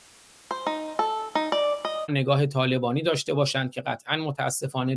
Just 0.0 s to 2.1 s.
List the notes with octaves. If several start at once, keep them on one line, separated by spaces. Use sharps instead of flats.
C5
D#4
A4
D#4
D5
D#5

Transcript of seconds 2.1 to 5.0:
نگاه طالبانی داشته باشند که قطعا متاسفانه